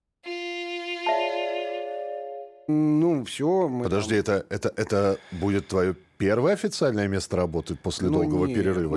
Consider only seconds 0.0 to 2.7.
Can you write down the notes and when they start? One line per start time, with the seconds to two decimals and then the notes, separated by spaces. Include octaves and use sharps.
0.25 F4
1.06 G#4 C#5 D5 E5 F5 A5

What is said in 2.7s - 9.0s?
ну, все. Подожди, это, это, это будет твое первое официальное место работы после ну, долгого нет, перерыва?